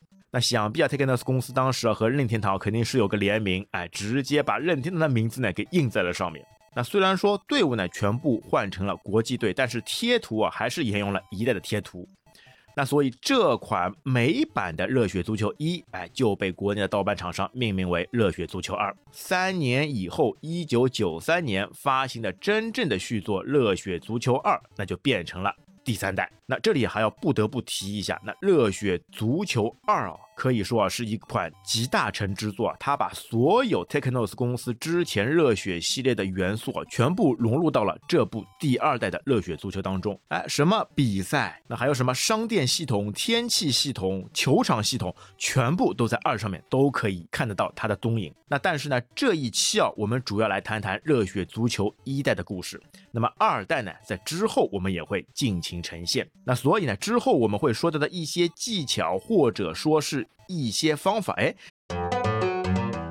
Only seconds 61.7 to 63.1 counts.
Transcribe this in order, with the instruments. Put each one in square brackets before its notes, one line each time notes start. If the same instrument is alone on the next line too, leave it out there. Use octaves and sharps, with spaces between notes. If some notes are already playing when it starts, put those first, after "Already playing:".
[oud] F2
B3
A2
F#3
F#2
A#2
E2